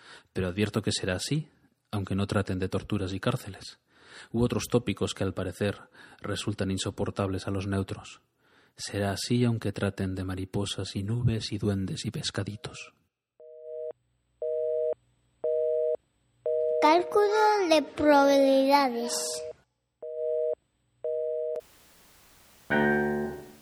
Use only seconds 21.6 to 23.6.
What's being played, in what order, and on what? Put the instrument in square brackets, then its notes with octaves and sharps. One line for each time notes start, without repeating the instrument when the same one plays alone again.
[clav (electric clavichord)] D2 F#5 G5 A#5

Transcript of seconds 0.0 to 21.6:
Pero advierto que será así, aunque no traten de torturas y cárceles, u otros tópicos que al parecer resultan insoportables a los neutros. Será así aunque traten de mariposas y nubes y duendes y pescaditos. Cálculo de probabilidades.